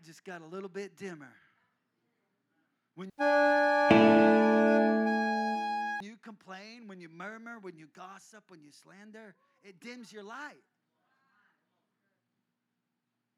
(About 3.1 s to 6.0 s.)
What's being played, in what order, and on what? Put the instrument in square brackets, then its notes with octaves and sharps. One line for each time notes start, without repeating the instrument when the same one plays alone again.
[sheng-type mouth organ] D4 G#5
[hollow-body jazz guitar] A3 E4
[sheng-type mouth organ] G#5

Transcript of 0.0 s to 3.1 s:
just got a little bit dimmer. When